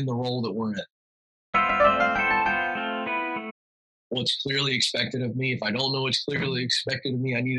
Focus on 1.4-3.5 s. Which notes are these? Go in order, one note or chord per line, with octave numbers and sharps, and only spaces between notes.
B3 F4 C5 E5
E5
D5
A3 C4 F4 C5 E5
F5
B3 E4 A4 C5 G5
A5
B3 F4 C5 G5
A3 C4 F4
B3 E4 B4
A3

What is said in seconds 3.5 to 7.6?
What's clearly expected of me? If I don't know what's clearly expected of me, I need